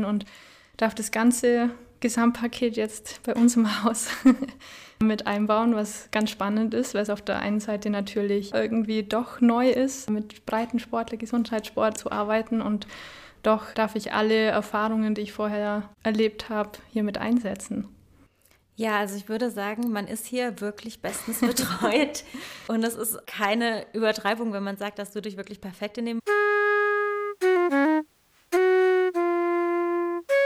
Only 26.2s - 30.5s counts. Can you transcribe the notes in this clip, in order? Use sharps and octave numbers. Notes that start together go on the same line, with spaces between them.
G#4
F#4
F4
C#4
D#4
F4
F#4
F4
C#5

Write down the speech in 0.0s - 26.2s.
und darf das ganze Gesamtpaket jetzt bei uns im Haus mit einbauen, was ganz spannend ist, weil es auf der einen Seite natürlich irgendwie doch neu ist, mit Breitensportler, Gesundheitssport zu arbeiten und doch darf ich alle Erfahrungen, die ich vorher erlebt habe, hier mit einsetzen. Ja, also ich würde sagen, man ist hier wirklich bestens betreut. und es ist keine Übertreibung, wenn man sagt, dass du dich wirklich perfekt in dem